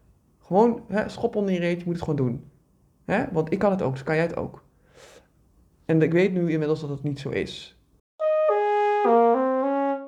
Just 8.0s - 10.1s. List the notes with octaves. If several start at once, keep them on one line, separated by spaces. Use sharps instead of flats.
D#5
G#4
A#3
C4
C#4